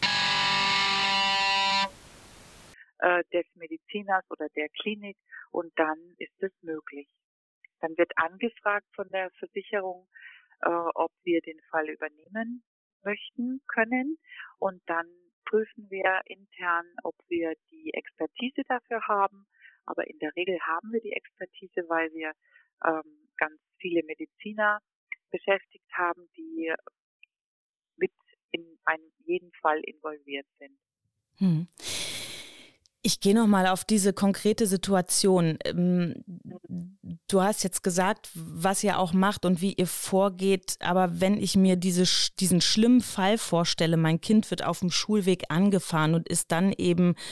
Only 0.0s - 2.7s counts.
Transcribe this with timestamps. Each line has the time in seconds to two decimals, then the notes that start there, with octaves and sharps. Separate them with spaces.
0.03 G3 G#5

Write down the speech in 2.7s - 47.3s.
äh, des Mediziners oder der Klinik und dann ist es möglich. Dann wird angefragt von der Versicherung, äh, ob wir den Fall übernehmen möchten können und dann prüfen wir intern, ob wir die Expertise dafür haben. Aber in der Regel haben wir die Expertise, weil wir ähm, ganz viele Mediziner beschäftigt haben, die mit in einem jeden Fall involviert sind. Hm. Ich gehe noch mal auf diese konkrete Situation. Ähm, du hast jetzt gesagt, was ihr auch macht und wie ihr vorgeht. Aber wenn ich mir diese, diesen schlimmen Fall vorstelle, mein Kind wird auf dem Schulweg angefahren und ist dann eben